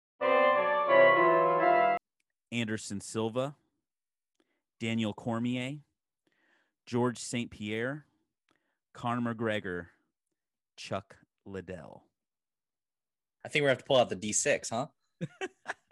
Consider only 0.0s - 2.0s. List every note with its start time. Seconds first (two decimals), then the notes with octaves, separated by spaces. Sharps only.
0.20 B2 B3 C4 D5 C6
0.55 F#3 A4 C#5 D5
0.87 C3 E3 F4 C#5 B5
1.15 E3 F#3 E4 F4
1.60 G2 D#3 E4 E5 F5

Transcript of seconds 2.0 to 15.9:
Anderson Silva, Daniel Cormier, George St. Pierre, Conor McGregor, Chuck Liddell. I think we have to pull out the D6, huh?